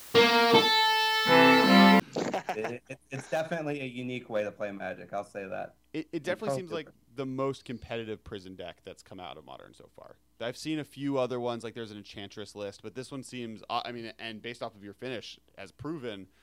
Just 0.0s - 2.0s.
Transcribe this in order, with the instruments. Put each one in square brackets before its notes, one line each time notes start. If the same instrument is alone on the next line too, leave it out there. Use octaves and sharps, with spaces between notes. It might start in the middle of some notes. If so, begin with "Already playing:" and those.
[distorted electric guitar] A#3
A4
[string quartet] C3 E3
G3 C4 F4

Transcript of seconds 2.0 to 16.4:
it, it, it's definitely a unique way to play Magic. I'll say that. It, it definitely felt seems like the most competitive prison deck that's come out of modern so far. I've seen a few other ones, like there's an Enchantress list, but this one seems, uh, I mean, and based off of your finish, has proven